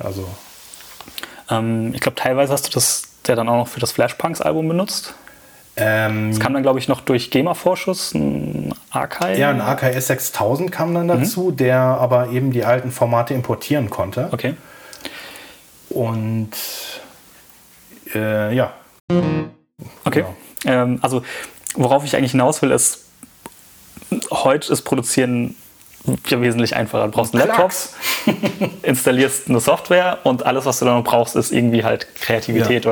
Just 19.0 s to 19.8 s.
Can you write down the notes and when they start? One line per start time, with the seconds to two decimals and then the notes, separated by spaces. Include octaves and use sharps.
19.10 F3
19.14 F2
19.18 A#2
19.23 D#3